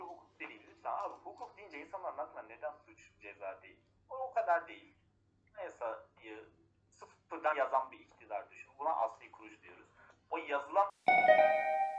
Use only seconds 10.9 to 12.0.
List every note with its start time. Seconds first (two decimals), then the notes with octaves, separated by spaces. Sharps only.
11.08 F#5
11.18 F#5
11.28 D#5
11.38 G5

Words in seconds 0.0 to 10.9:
hukuk değil. Lütfen abi hukuk deyince insanların aklına neden suç ceza değil? O, o kadar değil. Anayasayı sıfırdan yazan bir iktidar düşün. Buna asli kurucu diyoruz. O yazılan